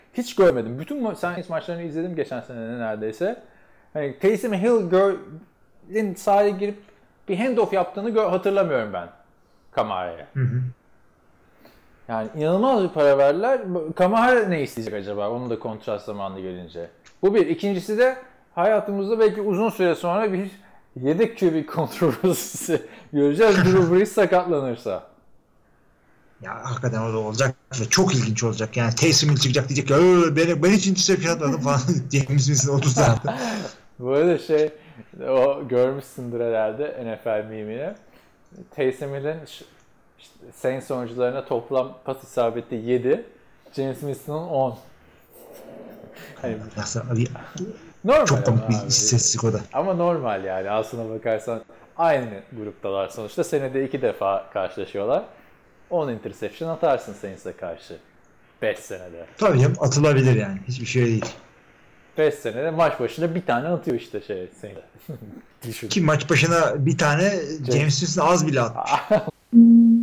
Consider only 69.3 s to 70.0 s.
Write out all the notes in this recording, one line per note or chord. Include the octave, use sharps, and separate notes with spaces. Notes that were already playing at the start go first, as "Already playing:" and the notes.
A#3